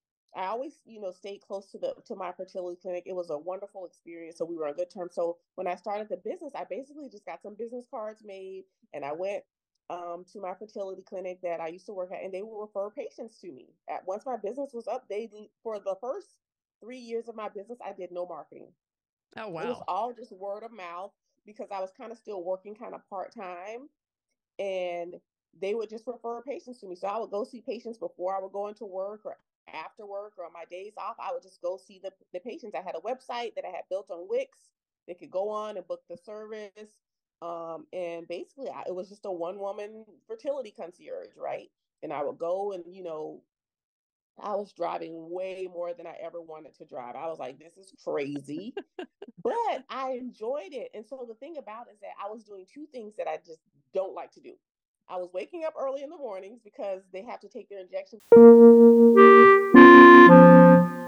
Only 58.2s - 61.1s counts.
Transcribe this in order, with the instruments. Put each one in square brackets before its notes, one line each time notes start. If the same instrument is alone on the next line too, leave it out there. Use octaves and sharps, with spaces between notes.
[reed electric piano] A#3 A#4
[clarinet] G4
[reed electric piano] B3 C#4 [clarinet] F4
[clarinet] F3